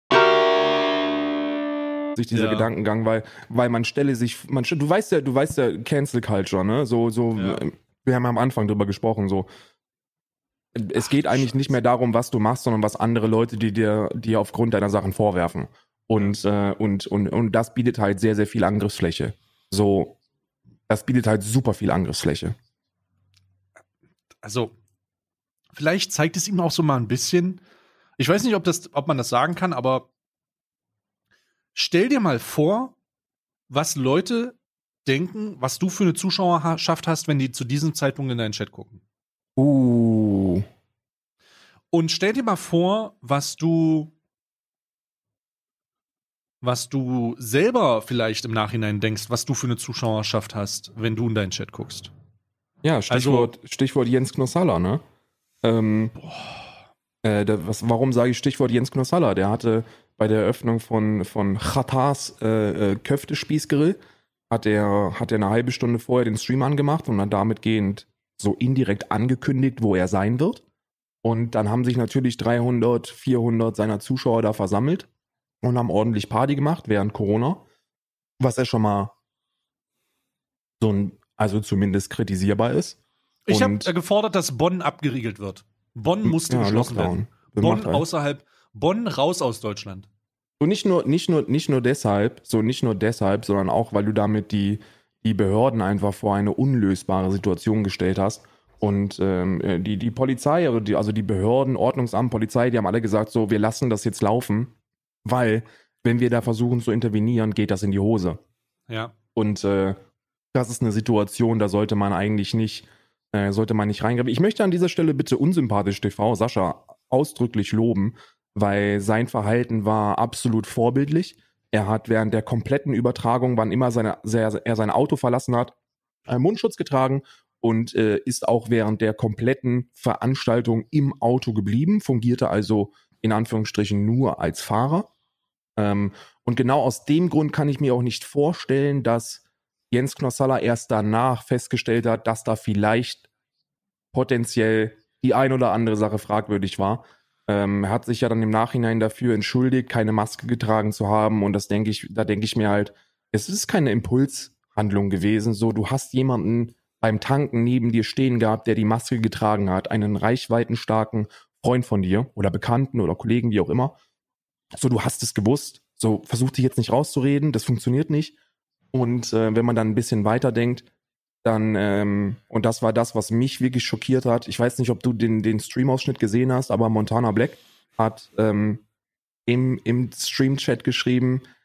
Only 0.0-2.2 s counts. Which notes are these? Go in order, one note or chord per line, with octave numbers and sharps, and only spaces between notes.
D4 F#4 G4 A#4 E5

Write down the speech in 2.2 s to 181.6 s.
sich dieser Ja. Gedankengang, weil, weil man stelle sich, man, du weißt ja, du weißt ja Cancel Culture, ne? So, so, Ja. wir haben am Anfang drüber gesprochen, so. Es geht eigentlich nicht mehr darum, was du machst, sondern was andere Leute, die dir, dir aufgrund deiner Sachen vorwerfen. Und, äh, und, und, und das bietet halt sehr, sehr viel Angriffsfläche. So, das bietet halt super viel Angriffsfläche. Also, vielleicht zeigt es ihm auch so mal ein bisschen. Ich weiß nicht, ob das, ob man das sagen kann, aber stell dir mal vor, was Leute denken, was du für eine Zuschauerschaft hast, wenn die zu diesem Zeitpunkt in deinen Chat gucken. Uh. Und stell dir mal vor, was du, was du selber vielleicht im Nachhinein denkst, was du für eine Zuschauerschaft hast, wenn du in deinen Chat guckst. Ja, Stichwort, Stichwort Jens Knossalla, ne? Ähm, äh, da, was, warum sage ich Stichwort Jens Knossalla? Der hatte bei der Eröffnung von, von Chatars äh, äh, Köftespießgrill, hat er, hat er eine halbe Stunde vorher den Stream angemacht und dann damit gehend so indirekt angekündigt, wo er sein wird. Und dann haben sich natürlich 300, 400 seiner Zuschauer da versammelt und haben ordentlich Party gemacht während Corona. Was ja schon mal so ein, also zumindest kritisierbar ist. Ich habe Und- äh, gefordert, dass Bonn abgeriegelt wird. Bonn musste geschlossen werden. Bonn außerhalb, Bonn raus aus Deutschland. So nicht nur, nicht nur, nicht nur deshalb, so nicht nur deshalb, sondern auch, weil du damit die, die Behörden einfach vor eine unlösbare Situation gestellt hast. Und ähm, äh, die, die Polizei, also die, also die Behörden, Ordnungsamt, Polizei, die haben alle gesagt, so, wir lassen das jetzt laufen, weil, wenn wir da versuchen zu intervenieren, geht das in die Hose. Ja. Und äh, das ist eine Situation, da sollte man eigentlich nicht, äh, sollte man nicht reingreifen. Ich möchte an dieser Stelle bitte unsympathisch TV Sascha ausdrücklich loben, weil sein Verhalten war absolut vorbildlich. Er hat während der kompletten Übertragung, wann immer seine, sehr, er sein Auto verlassen hat, einen Mundschutz getragen und äh, ist auch während der kompletten Veranstaltung im Auto geblieben, fungierte also in Anführungsstrichen nur als Fahrer. Ähm, und genau aus dem Grund kann ich mir auch nicht vorstellen, dass Jens Knossalla erst danach festgestellt hat, dass da vielleicht potenziell die ein oder andere Sache fragwürdig war. Ähm, er hat sich ja dann im Nachhinein dafür entschuldigt, keine Maske getragen zu haben. Und das denke ich, da denke ich mir halt, es ist keine Impulshandlung gewesen. So, du hast jemanden beim Tanken neben dir stehen gehabt, der die Maske getragen hat, einen reichweitenstarken Freund von dir oder Bekannten oder Kollegen, wie auch immer. So, du hast es gewusst. So, versuch dich jetzt nicht rauszureden, das funktioniert nicht. Und äh, wenn man dann ein bisschen weiter denkt, dann, ähm, und das war das, was mich wirklich schockiert hat. Ich weiß nicht, ob du den, den Stream-Ausschnitt gesehen hast, aber Montana Black hat ähm, im, im Stream-Chat geschrieben,